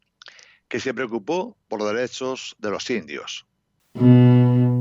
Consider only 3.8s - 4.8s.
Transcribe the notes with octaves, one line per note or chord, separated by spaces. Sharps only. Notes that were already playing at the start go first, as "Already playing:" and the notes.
B2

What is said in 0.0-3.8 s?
que se preocupó por los derechos de los indios.